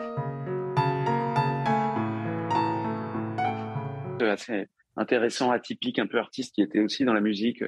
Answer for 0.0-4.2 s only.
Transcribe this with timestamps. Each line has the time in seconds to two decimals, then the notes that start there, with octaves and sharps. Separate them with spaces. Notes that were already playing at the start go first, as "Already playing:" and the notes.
Already playing: A#3 D#5
0.17 C#3
0.46 F#3
0.77 C#3 A5
1.06 A#3 A#5
1.36 C#3 A5
1.66 A3 G#5
1.96 A2
2.25 E3
2.51 A#5
2.55 A2 A5
2.84 A3
3.14 A2
3.38 F#5
3.44 A3 G5
3.75 C#3
4.04 F#3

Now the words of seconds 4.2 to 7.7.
assez intéressants, atypiques, un peu artistes qui étaient aussi dans la musique.